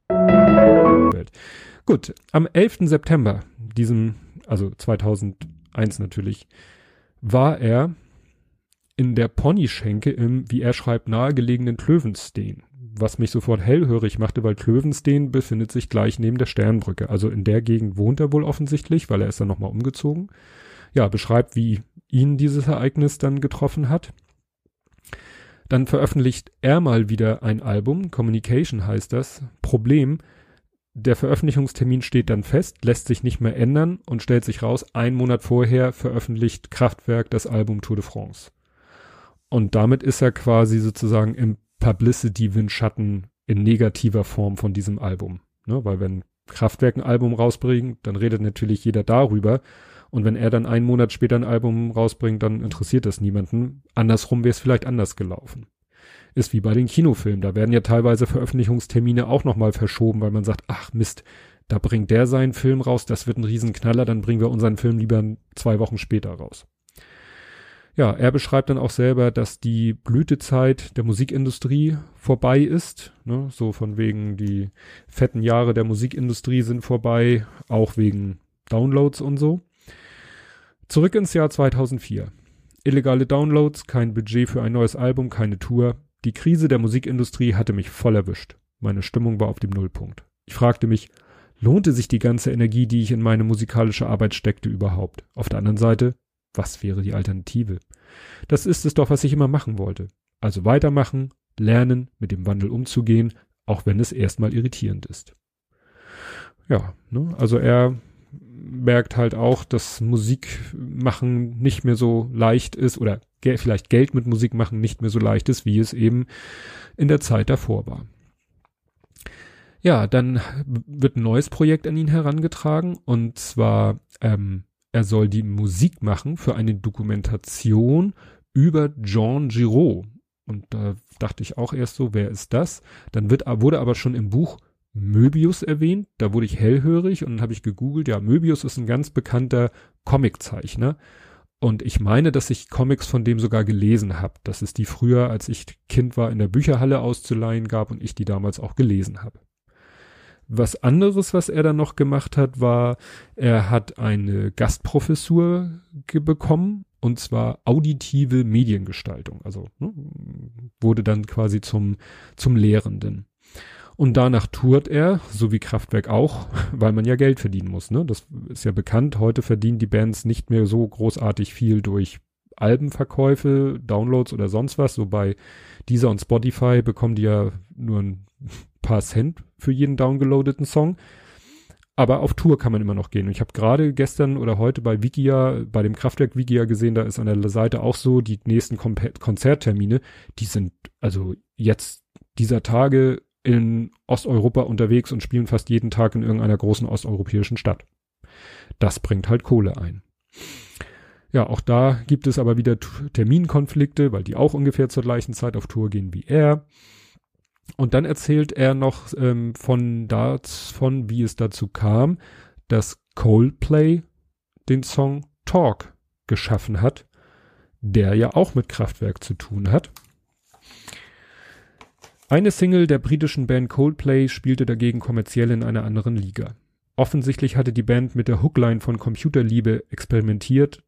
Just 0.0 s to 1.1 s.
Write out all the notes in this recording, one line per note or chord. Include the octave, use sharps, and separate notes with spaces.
F#3 E5
C#2 E5
E3 E5
C#5
E3 A4
B4
E2 C#6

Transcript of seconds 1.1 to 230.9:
Welt. Gut, am 11. September, diesem, also 2001 natürlich, war er in der Ponyschenke im, wie er schreibt, nahegelegenen Klövenstein was mich sofort hellhörig machte, weil Klövenstein befindet sich gleich neben der Sternbrücke. Also in der Gegend wohnt er wohl offensichtlich, weil er ist dann nochmal umgezogen. Ja, beschreibt, wie ihn dieses Ereignis dann getroffen hat. Dann veröffentlicht er mal wieder ein Album, Communication heißt das. Problem, der Veröffentlichungstermin steht dann fest, lässt sich nicht mehr ändern und stellt sich raus, ein Monat vorher veröffentlicht Kraftwerk das Album Tour de France. Und damit ist er quasi sozusagen im Publicity-Windschatten in negativer Form von diesem Album. Ne? Weil wenn Kraftwerk ein Album rausbringt, dann redet natürlich jeder darüber. Und wenn er dann einen Monat später ein Album rausbringt, dann interessiert das niemanden. Andersrum wäre es vielleicht anders gelaufen. Ist wie bei den Kinofilmen. Da werden ja teilweise Veröffentlichungstermine auch nochmal verschoben, weil man sagt, ach Mist, da bringt der seinen Film raus, das wird ein Riesenknaller, dann bringen wir unseren Film lieber zwei Wochen später raus. Ja, er beschreibt dann auch selber, dass die Blütezeit der Musikindustrie vorbei ist. Ne? So von wegen die fetten Jahre der Musikindustrie sind vorbei, auch wegen Downloads und so. Zurück ins Jahr 2004. illegale Downloads, kein Budget für ein neues Album, keine Tour. Die Krise der Musikindustrie hatte mich voll erwischt. Meine Stimmung war auf dem Nullpunkt. Ich fragte mich, lohnte sich die ganze Energie, die ich in meine musikalische Arbeit steckte, überhaupt? Auf der anderen Seite, was wäre die Alternative? Das ist es doch, was ich immer machen wollte. Also weitermachen, lernen, mit dem Wandel umzugehen, auch wenn es erstmal irritierend ist. Ja, ne? also er merkt halt auch, dass Musik machen nicht mehr so leicht ist oder ge vielleicht Geld mit Musik machen nicht mehr so leicht ist, wie es eben in der Zeit davor war. Ja, dann wird ein neues Projekt an ihn herangetragen und zwar ähm, er soll die Musik machen für eine Dokumentation über Jean Giraud. Und da dachte ich auch erst so, wer ist das? Dann wird, wurde aber schon im Buch Möbius erwähnt. Da wurde ich hellhörig und dann habe ich gegoogelt. Ja, Möbius ist ein ganz bekannter Comiczeichner. Und ich meine, dass ich Comics von dem sogar gelesen habe. Dass es die früher, als ich Kind war, in der Bücherhalle auszuleihen gab und ich die damals auch gelesen habe. Was anderes, was er dann noch gemacht hat, war, er hat eine Gastprofessur bekommen und zwar auditive Mediengestaltung. Also ne, wurde dann quasi zum, zum Lehrenden. Und danach tourt er, so wie Kraftwerk auch, weil man ja Geld verdienen muss. Ne? Das ist ja bekannt. Heute verdienen die Bands nicht mehr so großartig viel durch Albenverkäufe, Downloads oder sonst was. So bei dieser und Spotify bekommen die ja nur ein paar Cent für jeden downgeloadeten Song. Aber auf Tour kann man immer noch gehen. Ich habe gerade gestern oder heute bei Wikia, bei dem Kraftwerk Wikia gesehen, da ist an der Seite auch so, die nächsten Kom Konzerttermine, die sind also jetzt dieser Tage in Osteuropa unterwegs und spielen fast jeden Tag in irgendeiner großen osteuropäischen Stadt. Das bringt halt Kohle ein. Ja, auch da gibt es aber wieder Terminkonflikte, weil die auch ungefähr zur gleichen Zeit auf Tour gehen wie er. Und dann erzählt er noch ähm, von davon, wie es dazu kam, dass Coldplay den Song Talk geschaffen hat, der ja auch mit Kraftwerk zu tun hat. Eine Single der britischen Band Coldplay spielte dagegen kommerziell in einer anderen Liga. Offensichtlich hatte die Band mit der Hookline von Computerliebe experimentiert,